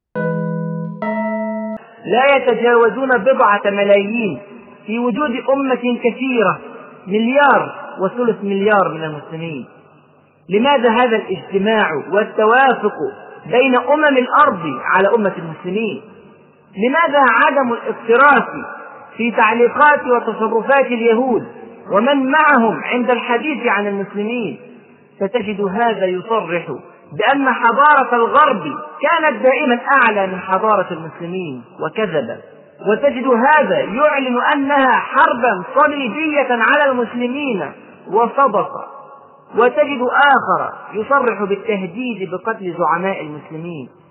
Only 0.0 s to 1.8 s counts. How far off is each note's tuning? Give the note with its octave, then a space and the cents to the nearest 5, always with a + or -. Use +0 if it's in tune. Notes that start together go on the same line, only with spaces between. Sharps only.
E3 +0 G#3 -10 B4 +5
A3 -35 E5 +0 A#5 +0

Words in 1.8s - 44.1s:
لا يتجاوزون بضعة ملايين في وجود أمة كثيرة مليار وثلث مليار من المسلمين. لماذا هذا الاجتماع والتوافق بين أمم الأرض على أمة المسلمين؟ لماذا عدم الاقتراف في تعليقات وتصرفات اليهود ومن معهم عند الحديث عن المسلمين؟ ستجد هذا يصرح بأن حضارة الغرب كانت دائما أعلى من حضارة المسلمين وكذب. وتجد هذا يعلن أنها حربا صليبية على المسلمين وصدق وتجد آخر يصرح بالتهديد بقتل زعماء المسلمين.